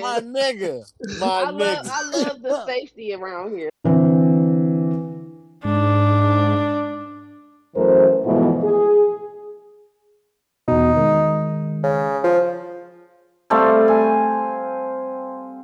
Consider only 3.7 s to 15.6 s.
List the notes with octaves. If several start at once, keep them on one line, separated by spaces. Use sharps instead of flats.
D3 E3 C4
G#2 D4
F#2 E3 A3 A#4 C5
G#2 B2 E3 F3 A3 B3
G#4
E2 B2 D#4
D#3 G#3
C#3
F3
G3 A3 C4 F5
G#5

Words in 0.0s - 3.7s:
My nigga, my I love nigga. I love the safety around here.